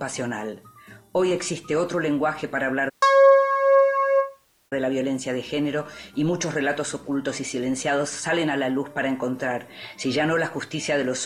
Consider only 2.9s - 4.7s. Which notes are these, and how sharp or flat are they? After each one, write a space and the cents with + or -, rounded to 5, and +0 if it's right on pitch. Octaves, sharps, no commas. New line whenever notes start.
C#5 -25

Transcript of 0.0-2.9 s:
pasional. Hoy existe otro lenguaje para hablar